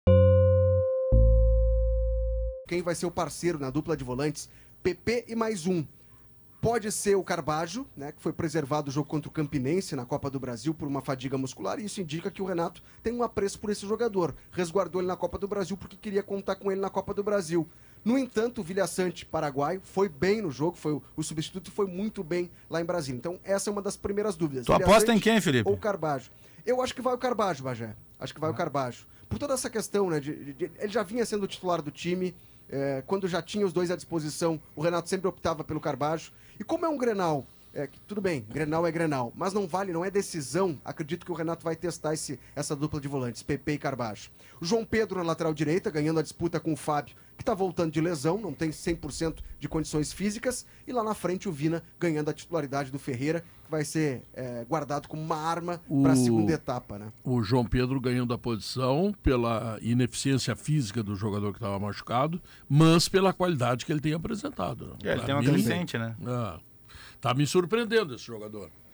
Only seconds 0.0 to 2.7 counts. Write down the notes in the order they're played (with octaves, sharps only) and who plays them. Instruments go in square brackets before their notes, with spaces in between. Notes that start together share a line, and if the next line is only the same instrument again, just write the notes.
[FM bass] F#2 [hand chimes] C5
[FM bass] A1